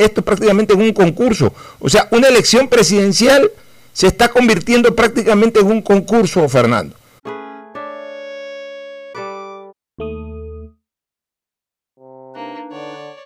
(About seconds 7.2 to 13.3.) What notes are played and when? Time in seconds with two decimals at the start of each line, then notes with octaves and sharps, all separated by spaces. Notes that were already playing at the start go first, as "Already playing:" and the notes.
7.25 A3 C#4 G#4 B4
7.75 D4 C#5 E5
9.14 G3 A4 B4 D6
9.99 D#2 A3 D#6
11.99 C3
12.35 A#3 D4 D#4 B4
12.71 D3 C#5 D5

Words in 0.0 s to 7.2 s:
esto prácticamente en un concurso. O sea, una elección presidencial se está convirtiendo prácticamente en un concurso, Fernando.